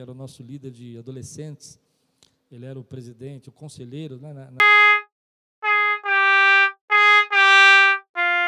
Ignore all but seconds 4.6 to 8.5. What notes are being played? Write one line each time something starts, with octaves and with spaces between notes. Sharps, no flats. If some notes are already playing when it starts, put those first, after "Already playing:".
Already playing: G#4
G#4
G4
G#4
G4
F4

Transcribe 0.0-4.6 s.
era o nosso líder de adolescentes. Ele era o presidente, o conselheiro, né,